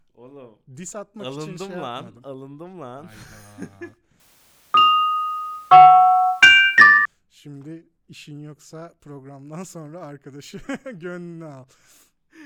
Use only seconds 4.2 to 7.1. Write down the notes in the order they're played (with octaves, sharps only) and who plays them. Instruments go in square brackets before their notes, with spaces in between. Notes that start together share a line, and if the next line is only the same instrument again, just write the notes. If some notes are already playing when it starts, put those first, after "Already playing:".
[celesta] D#6 F7
F#5 C#6 E6
F#6 G6 D7 F7
D6 A6 A#6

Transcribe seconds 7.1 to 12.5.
Şimdi işin yoksa programdan sonra arkadaşı gönlünü al.